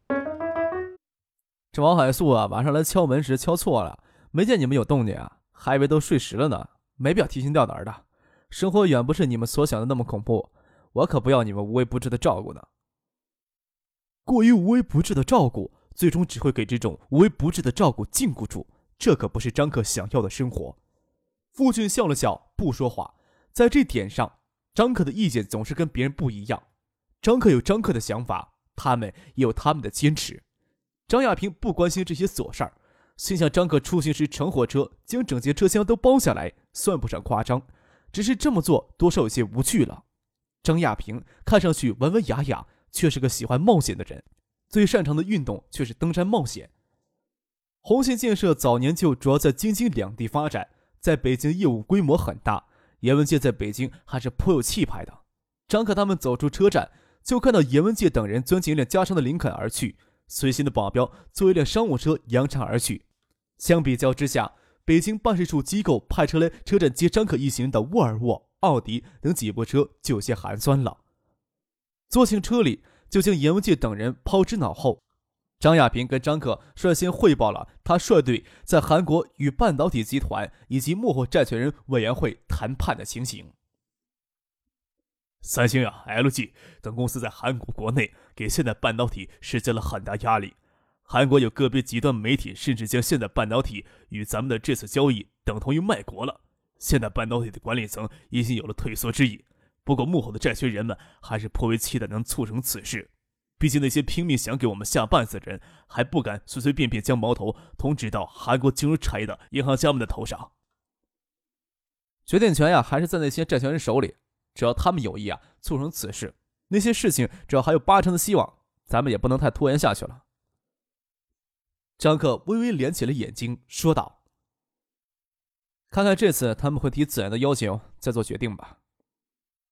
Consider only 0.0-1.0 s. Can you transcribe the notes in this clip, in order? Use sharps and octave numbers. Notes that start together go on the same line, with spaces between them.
C#4
D#4
E4
E4
F#4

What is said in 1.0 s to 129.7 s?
：“这王海素啊，晚上来敲门时敲错了，没见你们有动静啊，还以为都睡实了呢。没必要提心吊胆的，生活远不是你们所想的那么恐怖。我可不要你们无微不至的照顾呢。”过于无微不至的照顾，最终只会给这种无微不至的照顾禁锢住。这可不是张克想要的生活。父亲笑了笑，不说话。在这点上，张克的意见总是跟别人不一样。张克有张克的想法，他们也有他们的坚持。张亚平不关心这些琐事儿，心想张克出行时乘火车将整节车厢都包下来，算不上夸张，只是这么做多少有些无趣了。张亚平看上去文文雅雅。却是个喜欢冒险的人，最擅长的运动却是登山冒险。红信建设早年就主要在京津两地发展，在北京业务规模很大。严文介在北京还是颇有气派的。张可他们走出车站，就看到严文介等人钻进一辆加长的林肯而去，随行的保镖坐一辆商务车扬长而去。相比较之下，北京办事处机构派车来车站接张可一行人的沃尔沃、奥迪等几部车就有些寒酸了。坐进车里，就将严文杰等人抛之脑后。张亚平跟张可率先汇报了他率队在韩国与半导体集团以及幕后债权人委员会谈判的情形。三星呀、LG 等公司在韩国国内给现代半导体施加了很大压力。韩国有个别极端媒体甚至将现代半导体与咱们的这次交易等同于卖国了。现代半导体的管理层已经有了退缩之意。不过幕后的债权人们还是颇为期待能促成此事。毕竟那些拼命想给我们下绊子的人，还不敢随随便便将矛头捅指到韩国金融产业的银行家们的头上。决定权呀，还是在那些债权人手里。只要他们有意啊，促成此事，那些事情只要还有八成的希望，咱们也不能太拖延下去了。张克微微敛起了眼睛，说道：“看看这次他们会提怎样的要求，再做决定吧。”